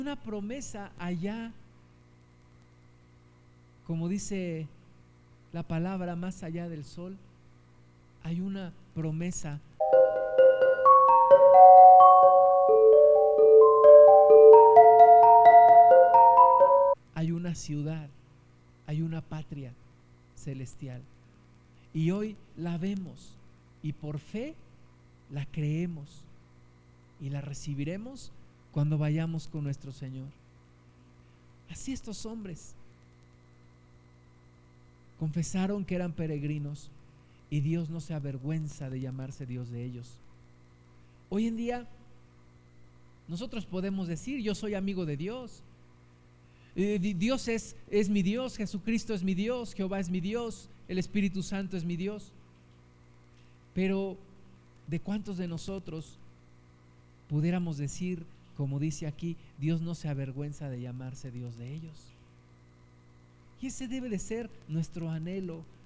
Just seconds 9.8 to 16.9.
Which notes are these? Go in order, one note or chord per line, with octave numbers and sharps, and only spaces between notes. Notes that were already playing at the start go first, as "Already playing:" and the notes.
Already playing: C5 D#5 G5
C5
C5
C5
C5
C#6
A#5
C#5
F#5
F#5
C#6
C#5
C#6
A4
D5
G5
A4
C6
D5
G5
A4
A#5
F5
F5
A#5
F5
F5
C5
A#5
B5
C#5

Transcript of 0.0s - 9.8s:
una promesa allá, como dice la palabra más allá del sol, hay una promesa,